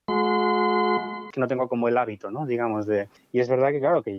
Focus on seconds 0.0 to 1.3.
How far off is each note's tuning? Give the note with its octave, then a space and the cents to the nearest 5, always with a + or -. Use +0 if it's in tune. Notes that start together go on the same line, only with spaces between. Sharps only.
G#3 +40 F#4 -35 C6 -35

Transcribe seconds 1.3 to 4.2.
que no tengo como el hábito, ¿no? Digamos de... Y es verdad que, claro, que